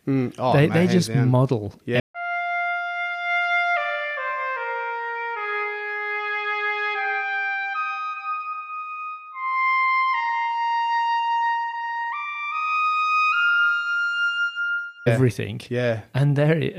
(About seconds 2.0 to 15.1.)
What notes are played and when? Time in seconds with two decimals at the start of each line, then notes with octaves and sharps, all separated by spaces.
2.17 F5
3.77 D5
4.18 C5
4.57 A#4
5.37 G#4
6.96 G5
7.75 D#6
8.15 D#6
8.55 D#6
9.35 C6
10.14 A#5
11.73 A#5
12.13 D6
12.52 D#6
13.33 F6